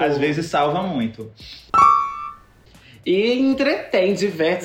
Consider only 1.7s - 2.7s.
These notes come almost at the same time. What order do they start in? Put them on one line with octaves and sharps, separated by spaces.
E6 C#6 D6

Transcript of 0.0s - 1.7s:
às vezes salva muito.